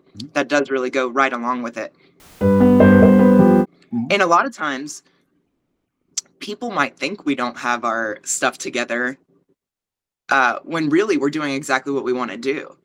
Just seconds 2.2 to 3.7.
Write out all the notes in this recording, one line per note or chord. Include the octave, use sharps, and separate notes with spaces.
G2 B4
B3
G2 C5
B4
G2 C5
B3 B4
F3 G4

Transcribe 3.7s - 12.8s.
Mhm. And a lot of times people might think we don't have our stuff together uh when really we're doing exactly what we want to do.